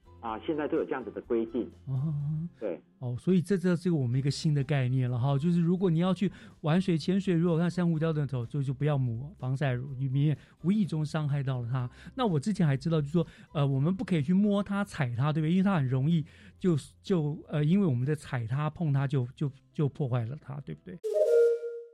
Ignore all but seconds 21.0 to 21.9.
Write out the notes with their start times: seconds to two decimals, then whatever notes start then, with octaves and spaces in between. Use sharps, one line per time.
21.04 A4
21.09 G#4
21.15 D#5
21.20 C5
21.25 A#4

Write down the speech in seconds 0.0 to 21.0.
啊，现在都有这样子的规定哦，对哦，所以这这是我们一个新的概念了哈，就是如果你要去玩水、潜水，如果看珊瑚礁的时候，就就不要抹防晒乳，以免无意中伤害到了它。那我之前还知道，就是说，呃，我们不可以去摸它、踩它，对不对？因为它很容易就就呃，因为我们在踩它、碰它，就就就破坏了它，对不对？